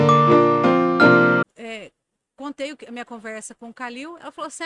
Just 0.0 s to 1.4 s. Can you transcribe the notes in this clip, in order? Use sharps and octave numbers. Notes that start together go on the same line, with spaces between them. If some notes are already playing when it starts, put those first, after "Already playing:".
Already playing: D3 A#3 D4
D6
A#2 A#3 D4
F3 C4 F4
C3 F3 A#3 D4 F4 F6